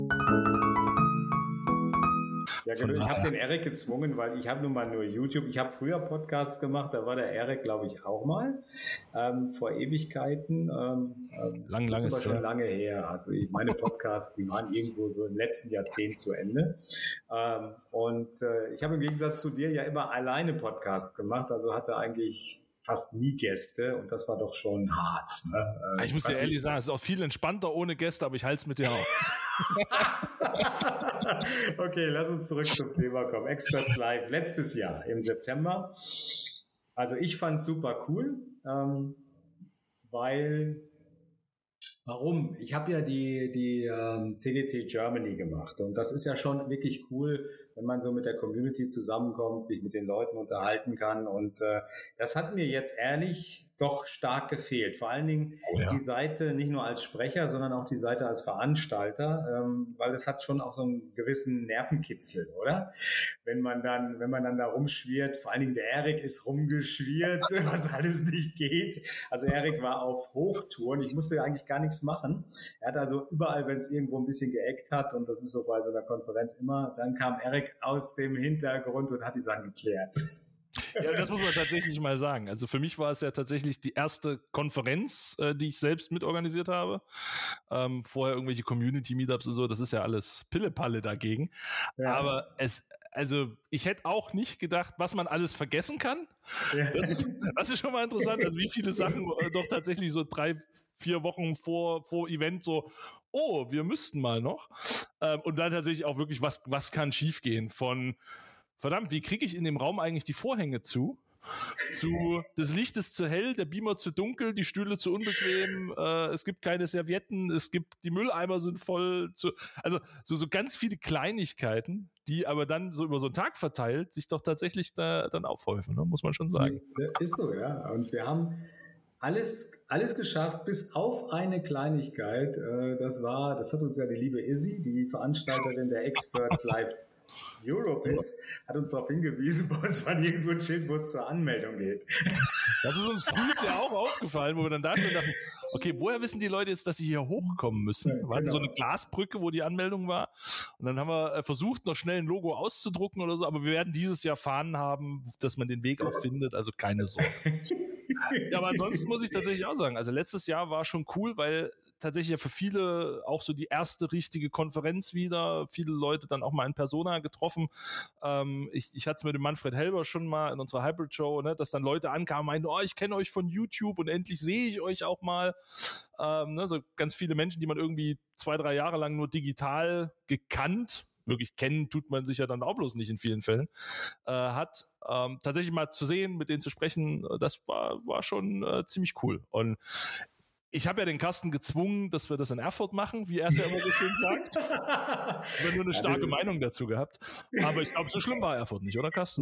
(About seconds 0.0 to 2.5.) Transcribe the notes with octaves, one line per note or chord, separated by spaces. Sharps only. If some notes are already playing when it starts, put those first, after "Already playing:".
Already playing: C#3 G#3 C#4 G#4
F#6
D#6
A2 G#3 C#4 E4 A4 E6
E6
D#6
C#6
B5
C#6
C#3 E3 A3 D#6
C#6
E3 G#3 B3 E4 C#6
C#6
D#6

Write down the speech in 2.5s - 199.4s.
Ja, genau. ich habe den Erik gezwungen, weil ich habe nun mal nur YouTube. Ich habe früher Podcasts gemacht, da war der Erik, glaube ich, auch mal ähm, vor Ewigkeiten. Ähm, ähm lang, lang ist schon lange her. Also meine Podcasts, die waren irgendwo so im letzten Jahrzehnt zu Ende. Ähm, und äh, ich habe im Gegensatz zu dir ja immer alleine Podcasts gemacht, also hatte eigentlich fast nie Gäste und das war doch schon hart. Ne? Ich muss dir ehrlich sagen, es ist auch viel entspannter ohne Gäste, aber ich halte es mit dir aus. okay, lass uns zurück zum Thema kommen. Experts Live letztes Jahr im September. Also ich fand super cool, ähm, weil Warum? Ich habe ja die, die ähm, CDC Germany gemacht und das ist ja schon wirklich cool, wenn man so mit der Community zusammenkommt, sich mit den Leuten unterhalten kann und äh, das hat mir jetzt ehrlich doch stark gefehlt. Vor allen Dingen oh ja. die Seite nicht nur als Sprecher, sondern auch die Seite als Veranstalter, ähm, weil es hat schon auch so einen gewissen Nervenkitzel, oder? Wenn man dann, wenn man dann da rumschwirrt, vor allen Dingen der Erik ist rumgeschwirrt, was alles nicht geht. Also Erik war auf Hochtouren. Ich musste eigentlich gar nichts machen. Er hat also überall, wenn es irgendwo ein bisschen geeckt hat, und das ist so bei so einer Konferenz immer, dann kam Erik aus dem Hintergrund und hat die Sachen geklärt. Ja, das muss man tatsächlich mal sagen. Also für mich war es ja tatsächlich die erste Konferenz, äh, die ich selbst mitorganisiert habe. Ähm, vorher irgendwelche Community-Meetups und so, das ist ja alles Pillepalle dagegen. Ja. Aber es, also ich hätte auch nicht gedacht, was man alles vergessen kann. Ja. Das, ist, das ist schon mal interessant, also wie viele Sachen äh, doch tatsächlich so drei, vier Wochen vor, vor Event so, oh, wir müssten mal noch. Ähm, und dann tatsächlich auch wirklich, was, was kann schiefgehen von verdammt, wie kriege ich in dem Raum eigentlich die Vorhänge zu? zu das Licht ist zu hell, der Beamer zu dunkel, die Stühle zu unbequem, äh, es gibt keine Servietten, es gibt die Mülleimer sind voll zu, also so so ganz viele Kleinigkeiten, die aber dann so über so einen Tag verteilt sich doch tatsächlich da dann aufhäufen, ne? muss man schon sagen. Ist so, ja. Und wir haben alles, alles geschafft, bis auf eine Kleinigkeit. Äh, das war, das hat uns ja die liebe Izzy, die Veranstalterin der Experts Live Europe ist, hat uns darauf hingewiesen, bei uns war nirgendwo ein Schild, wo es zur Anmeldung geht. Das ist uns früh ja auch aufgefallen, wo wir dann da und dachten, okay, woher wissen die Leute jetzt, dass sie hier hochkommen müssen? Ja, wir hatten so genau. eine Glasbrücke, wo die Anmeldung war. Und dann haben wir äh, versucht, noch schnell ein Logo auszudrucken oder so, aber wir werden dieses Jahr Fahnen haben, dass man den Weg auch findet, also keine Sorge. ja, aber ansonsten muss ich tatsächlich auch sagen, also letztes Jahr war schon cool, weil tatsächlich ja für viele auch so die erste richtige Konferenz wieder, viele Leute dann auch mal in Persona getroffen. Ähm, ich, ich hatte es mit dem Manfred Helber schon mal in unserer Hybrid Show, ne, dass dann Leute ankamen, meinten, oh, ich kenne euch von YouTube und endlich sehe ich euch auch mal. Ähm, ne, so ganz viele Menschen, die man irgendwie zwei, drei Jahre lang nur digital gekannt wirklich kennen tut man sich ja dann auch bloß nicht in vielen Fällen, äh, hat. Ähm, tatsächlich mal zu sehen, mit denen zu sprechen, das war, war schon äh, ziemlich cool. Und ich habe ja den Kasten gezwungen, dass wir das in Erfurt machen, wie er es ja immer so schön sagt. Ich habe nur eine starke ja, Meinung dazu gehabt. Aber ich glaube, so schlimm war Erfurt nicht, oder Kasten?